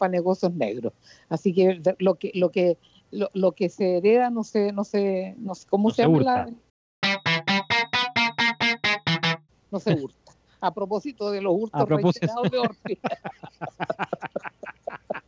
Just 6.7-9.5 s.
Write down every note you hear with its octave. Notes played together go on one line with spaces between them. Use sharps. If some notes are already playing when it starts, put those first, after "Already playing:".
G3
E3
G3
A#3
B3
A#3
A#3
A#3
G#3
E3
E3